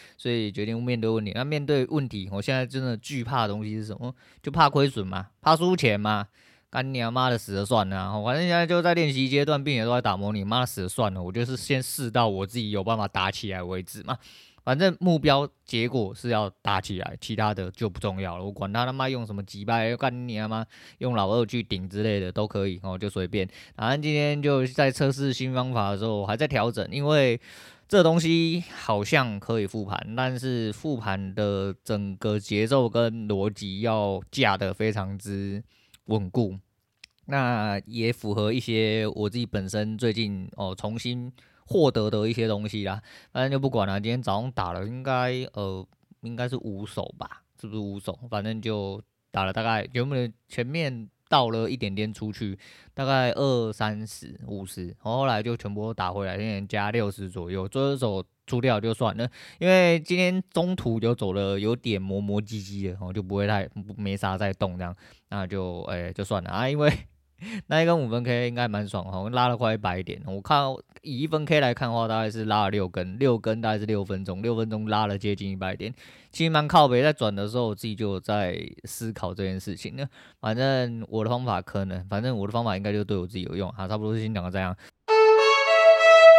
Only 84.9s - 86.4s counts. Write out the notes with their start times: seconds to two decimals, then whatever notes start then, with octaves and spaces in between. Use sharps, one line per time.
85.08 A4
85.39 C#5
85.67 E5
85.98 E5